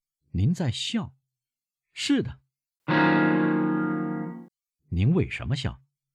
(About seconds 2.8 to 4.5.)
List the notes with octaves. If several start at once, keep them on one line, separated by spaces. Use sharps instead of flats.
D#3 F3 F#3 A#3 C#4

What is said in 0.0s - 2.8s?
：“您在笑？是的。